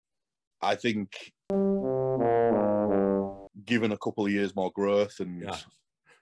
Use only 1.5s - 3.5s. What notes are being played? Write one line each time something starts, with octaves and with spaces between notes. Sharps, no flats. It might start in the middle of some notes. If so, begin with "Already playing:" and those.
Already playing: G3
C3
A#2
G#2
G2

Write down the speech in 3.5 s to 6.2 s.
given a couple of years more growth and Yeah.